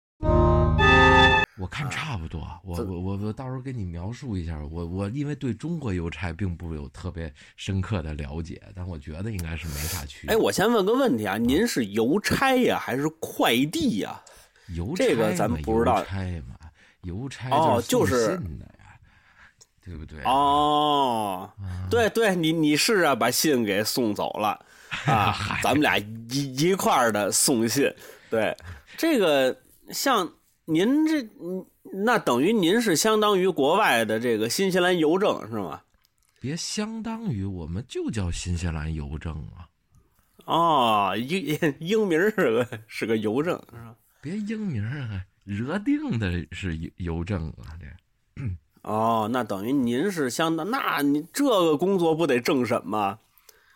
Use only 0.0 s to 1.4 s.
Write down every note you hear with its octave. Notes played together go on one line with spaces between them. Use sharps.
G1 D#2 A#2 D#4
C3 G4 G#4 A5